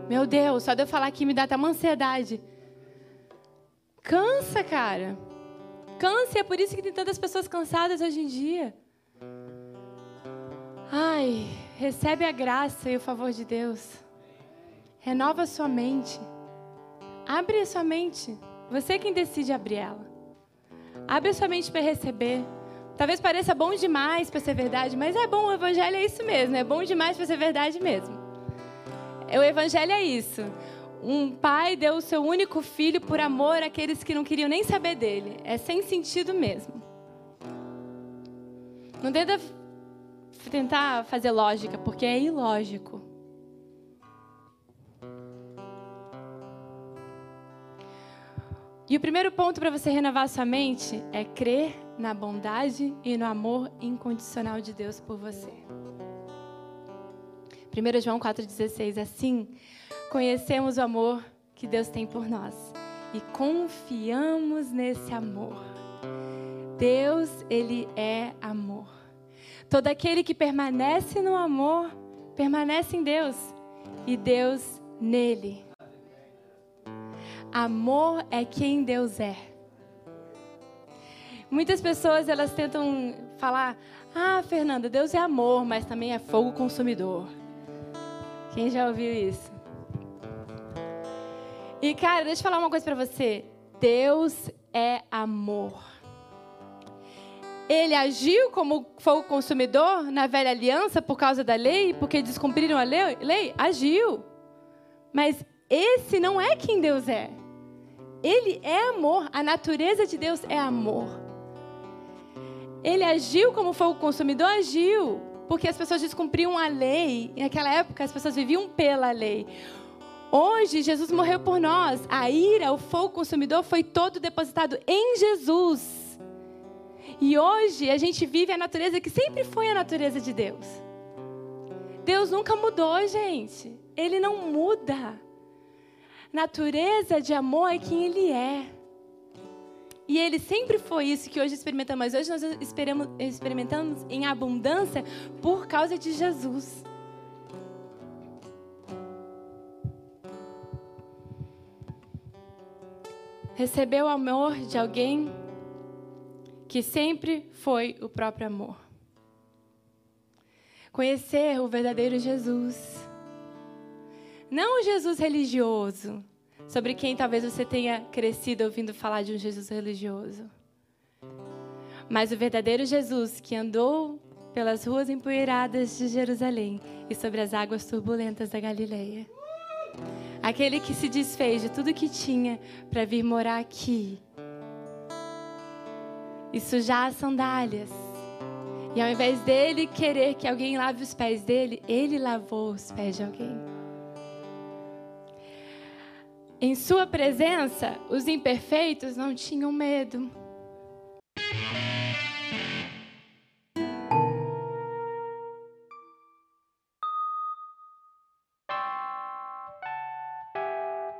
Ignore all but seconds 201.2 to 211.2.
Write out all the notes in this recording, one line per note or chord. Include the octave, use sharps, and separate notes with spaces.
G#4
A2
A#2 D#5
D4
C3 A3
C2 A3 B3 E4
B2 D3 D#3 A#4 A5
D6
D#6
D5 G5 C6 C#6 E6
F#5 A5
G4 E5 F#5 G#5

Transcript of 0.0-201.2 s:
Meu Deus, só de eu falar aqui me dá até uma ansiedade. Cansa, cara. Cansa, é por isso que tem tantas pessoas cansadas hoje em dia. Ai, recebe a graça e o favor de Deus. Renova sua mente. Abre a sua mente. Você é quem decide abrir ela. Abre a sua mente para receber. Talvez pareça bom demais para ser verdade, mas é bom, o evangelho é isso mesmo, é bom demais para ser verdade mesmo. O evangelho é isso. Um pai deu o seu único filho por amor àqueles que não queriam nem saber dele. É sem sentido mesmo. Não tenta tentar fazer lógica, porque é ilógico. E o primeiro ponto para você renovar sua mente é crer na bondade e no amor incondicional de Deus por você. 1 João 4,16 Assim, conhecemos o amor que Deus tem por nós e confiamos nesse amor. Deus, Ele é amor. Todo aquele que permanece no amor, permanece em Deus e Deus nele. Amor é quem Deus é. Muitas pessoas elas tentam falar: "Ah, Fernanda, Deus é amor, mas também é fogo consumidor". Quem já ouviu isso? E cara, deixa eu falar uma coisa para você. Deus é amor. Ele agiu como fogo consumidor na velha aliança por causa da lei, porque descumpriram a lei? lei? Agiu. Mas esse não é quem Deus é. Ele é amor. A natureza de Deus é amor. Ele agiu como fogo consumidor? Agiu. Porque as pessoas descumpriam a lei. Naquela época, as pessoas viviam pela lei. Hoje, Jesus morreu por nós. A ira, o fogo consumidor, foi todo depositado em Jesus. E hoje a gente vive a natureza que sempre foi a natureza de Deus. Deus nunca mudou, gente. Ele não muda. Natureza de amor é quem Ele é. E Ele sempre foi isso que hoje experimentamos. Mas hoje nós experimentamos em abundância por causa de Jesus. Recebeu o amor de alguém que sempre foi o próprio amor. Conhecer o verdadeiro Jesus. Não o Jesus religioso, sobre quem talvez você tenha crescido ouvindo falar de um Jesus religioso. Mas o verdadeiro Jesus que andou pelas ruas empoeiradas de Jerusalém e sobre as águas turbulentas da Galileia. Aquele que se desfez de tudo que tinha para vir morar aqui e sujar as sandálias. E ao invés dele querer que alguém lave os pés dele, ele lavou os pés de alguém. Em sua presença, os imperfeitos não tinham medo.